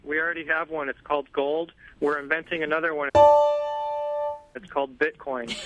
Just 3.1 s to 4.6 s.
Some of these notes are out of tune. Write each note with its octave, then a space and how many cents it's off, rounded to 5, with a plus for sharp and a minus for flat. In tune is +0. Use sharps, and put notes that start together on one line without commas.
D5 +0 A5 +0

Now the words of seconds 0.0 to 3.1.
We already have one. It's called gold. We're inventing another one.